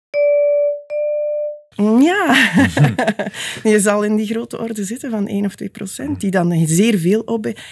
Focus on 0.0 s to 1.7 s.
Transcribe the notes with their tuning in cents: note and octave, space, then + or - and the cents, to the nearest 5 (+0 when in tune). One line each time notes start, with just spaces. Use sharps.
D5 -15
D5 +20